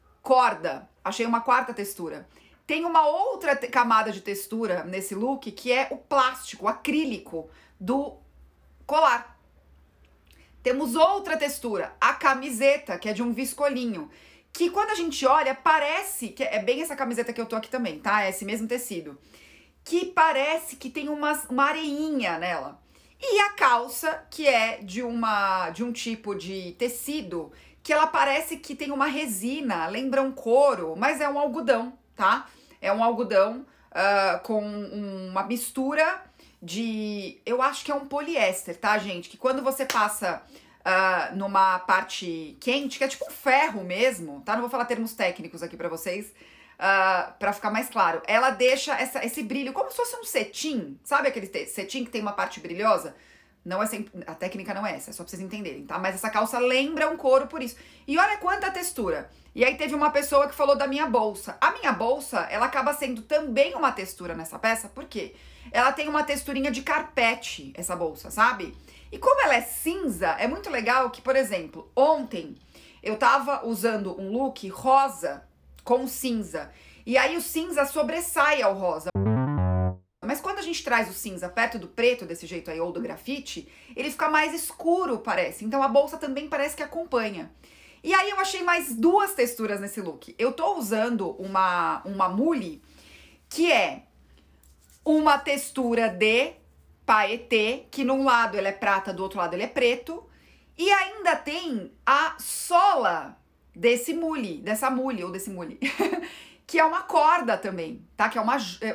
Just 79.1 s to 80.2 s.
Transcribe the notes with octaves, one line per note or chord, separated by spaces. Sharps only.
G2
A2
C3
D3
F#2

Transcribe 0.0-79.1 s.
corda. Achei uma quarta textura. Tem uma outra camada de textura nesse look que é o plástico, o acrílico do colar. Temos outra textura, a camiseta, que é de um viscolinho. Que quando a gente olha, parece que é bem essa camiseta que eu tô aqui também, tá? É esse mesmo tecido. Que parece que tem umas, uma areinha nela. E a calça, que é de uma de um tipo de tecido que ela parece que tem uma resina, lembra um couro, mas é um algodão, tá? É um algodão uh, com uma mistura de. Eu acho que é um poliéster, tá, gente? Que quando você passa uh, numa parte quente, que é tipo um ferro mesmo, tá? Não vou falar termos técnicos aqui para vocês. Uh, para ficar mais claro, ela deixa essa, esse brilho como se fosse um cetim, sabe aquele cetim que tem uma parte brilhosa? Não é sempre, a técnica não é essa, é só pra vocês entenderem, tá? Mas essa calça lembra um couro por isso. E olha quanta textura. E aí teve uma pessoa que falou da minha bolsa. A minha bolsa, ela acaba sendo também uma textura nessa peça, por quê? Ela tem uma texturinha de carpete, essa bolsa, sabe? E como ela é cinza, é muito legal que, por exemplo, ontem eu tava usando um look rosa com cinza. E aí o cinza sobressai ao rosa.